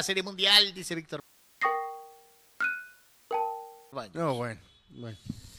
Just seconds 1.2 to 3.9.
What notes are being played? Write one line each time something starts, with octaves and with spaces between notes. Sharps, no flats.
A#4 G5 C#6 D#6 A#6 C7
F6 F#6 D#7
A#4 G5 A5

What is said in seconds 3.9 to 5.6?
Baños. No, bueno, bueno.